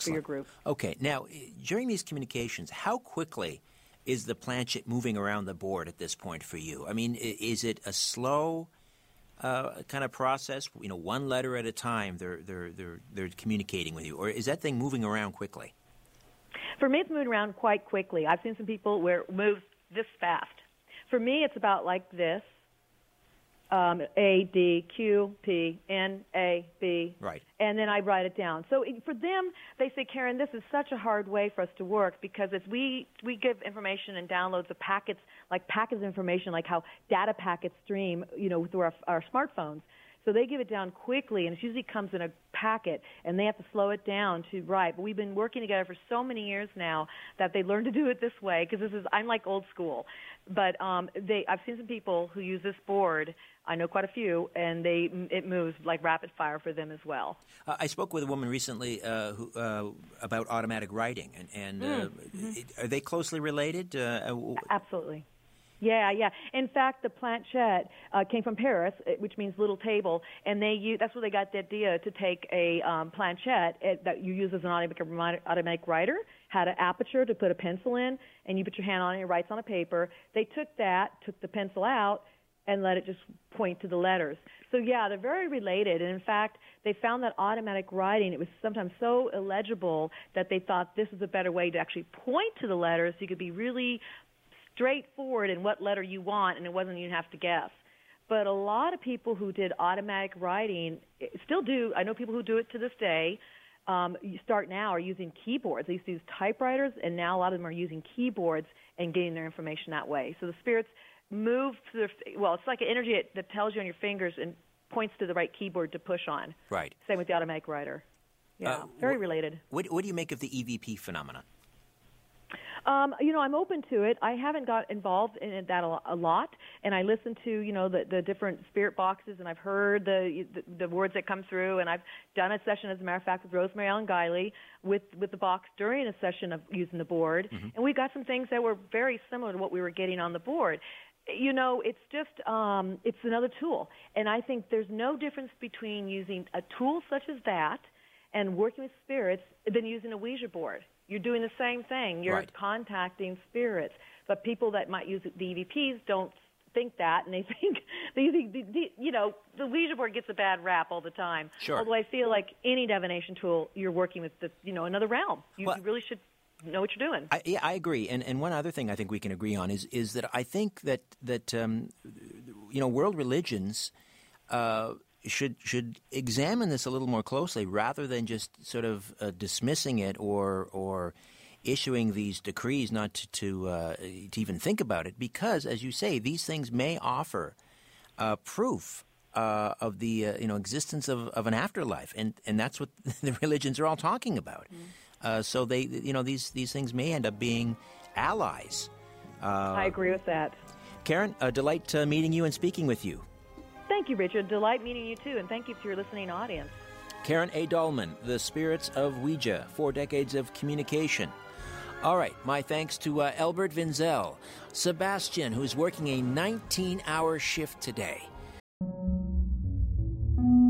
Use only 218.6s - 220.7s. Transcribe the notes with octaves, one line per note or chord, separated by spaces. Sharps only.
F#3
C#2
B1
F#2
A#1
A2
D2
B3